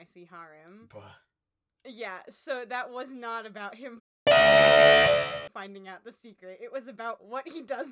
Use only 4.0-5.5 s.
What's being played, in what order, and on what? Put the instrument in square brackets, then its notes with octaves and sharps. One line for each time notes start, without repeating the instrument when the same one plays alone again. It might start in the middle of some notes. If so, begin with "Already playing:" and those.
[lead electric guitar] D5 E5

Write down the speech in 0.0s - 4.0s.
see Harem. Buh. Yeah, so that was not about him